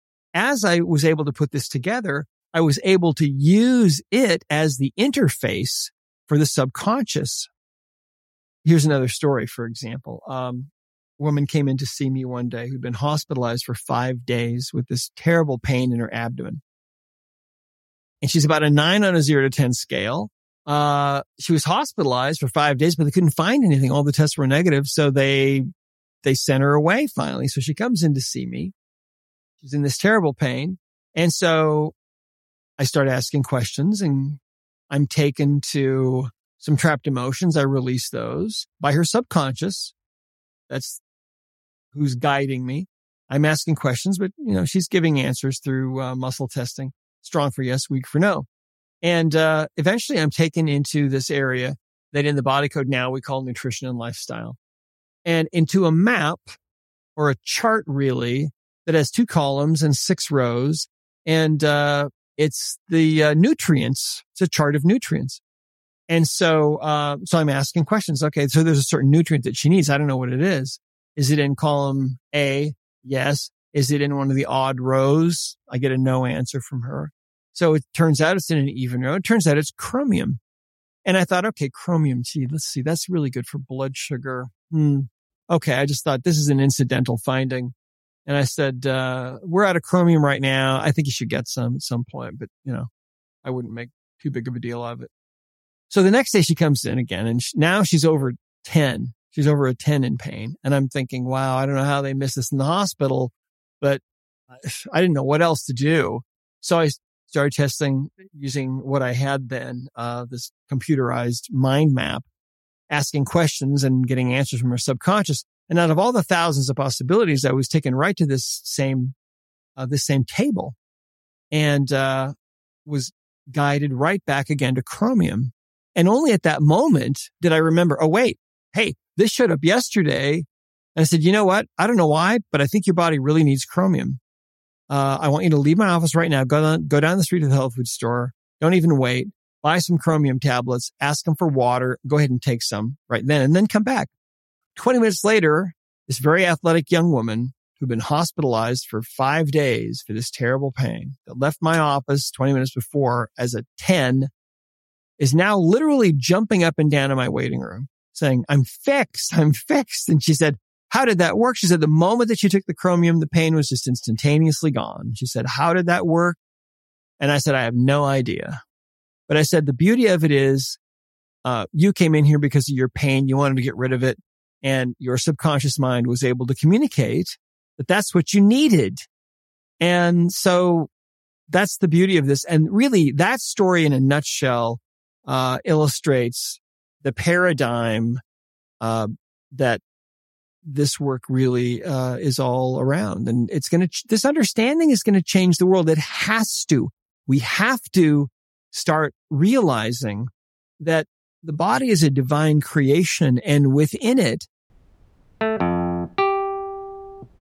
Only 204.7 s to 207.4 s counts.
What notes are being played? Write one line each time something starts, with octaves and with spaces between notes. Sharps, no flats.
A3
F2
G4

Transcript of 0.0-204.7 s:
as I was able to put this together, I was able to use it as the interface for the subconscious. Here's another story, for example. Um, a woman came in to see me one day who'd been hospitalized for five days with this terrible pain in her abdomen. And she's about a nine on a zero to 10 scale. Uh, she was hospitalized for five days, but they couldn't find anything. All the tests were negative. So they, they sent her away finally. So she comes in to see me. She's in this terrible pain. And so I start asking questions and I'm taken to some trapped emotions. I release those by her subconscious. That's who's guiding me. I'm asking questions, but you know, she's giving answers through uh, muscle testing. Strong for yes, weak for no. And, uh, eventually I'm taken into this area that in the body code now we call nutrition and lifestyle and into a map or a chart really that has two columns and six rows. And, uh, it's the uh, nutrients. It's a chart of nutrients. And so, uh, so I'm asking questions. Okay. So there's a certain nutrient that she needs. I don't know what it is. Is it in column A? Yes. Is it in one of the odd rows? I get a no answer from her. So it turns out it's in an even row. It turns out it's chromium. And I thought, okay, chromium. Gee, let's see. That's really good for blood sugar. Hmm. Okay. I just thought this is an incidental finding. And I said, uh, we're out of chromium right now. I think you should get some at some point, but you know, I wouldn't make too big of a deal of it. So the next day she comes in again and she, now she's over 10. She's over a 10 in pain. And I'm thinking, wow, I don't know how they missed this in the hospital, but I didn't know what else to do. So I started testing using what I had then, uh, this computerized mind map, asking questions and getting answers from her subconscious. And out of all the thousands of possibilities, I was taken right to this same, uh, this same table and, uh, was guided right back again to chromium. And only at that moment did I remember, oh, wait, hey, this showed up yesterday. And I said, you know what? I don't know why, but I think your body really needs chromium. Uh, I want you to leave my office right now. Go down, go down the street to the health food store. Don't even wait. Buy some chromium tablets. Ask them for water. Go ahead and take some right then and then come back. 20 minutes later, this very athletic young woman who'd been hospitalized for five days for this terrible pain that left my office 20 minutes before as a 10 is now literally jumping up and down in my waiting room saying, I'm fixed. I'm fixed. And she said, how did that work? She said, the moment that she took the chromium, the pain was just instantaneously gone. She said, how did that work? And I said, I have no idea. But I said, the beauty of it is, uh, you came in here because of your pain. You wanted to get rid of it and your subconscious mind was able to communicate that that's what you needed. And so that's the beauty of this. And really that story in a nutshell, uh, illustrates the paradigm, uh, that this work really, uh, is all around. And it's going to, ch- this understanding is going to change the world. It has to. We have to start realizing that the body is a divine creation and within it